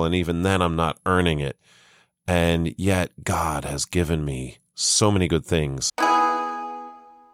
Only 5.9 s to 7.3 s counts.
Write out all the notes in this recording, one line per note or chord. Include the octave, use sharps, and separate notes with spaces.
B3 E4 G#4